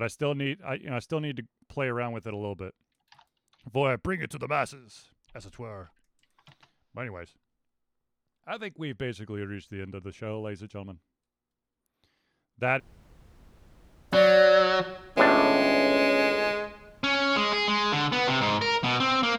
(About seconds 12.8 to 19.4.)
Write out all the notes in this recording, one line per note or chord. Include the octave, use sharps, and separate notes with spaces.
F#3 D5
G1 A2 G#3 C#4 D4
C#4
G#3
G#4
G#3
D3
B3
C3
G#2
A#4
B2
C4
A#3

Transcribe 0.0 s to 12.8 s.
I still need I you know I still need to play around with it a little bit. Boy, bring it to the masses, as it were. But anyways, I think we've basically reached the end of the show, ladies and gentlemen. That